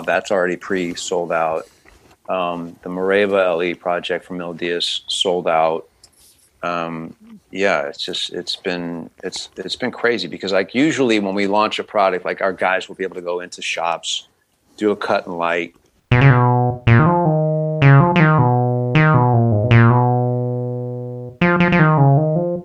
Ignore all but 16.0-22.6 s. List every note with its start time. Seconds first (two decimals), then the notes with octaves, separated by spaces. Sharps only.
16.11 B2
16.21 C#3
16.30 B2
16.87 A#2
16.99 D#3
17.06 F3
17.25 D#3
17.82 C#3
18.00 F3
18.16 F3
18.20 D#3
18.39 B2
18.95 D#3
19.14 B2
19.33 A#2
19.52 G#2
19.64 B2
19.71 A#2
19.90 B2
21.41 F3
21.60 F3
21.72 F3
21.79 D#3
21.98 C#3
22.17 D#3
22.36 F3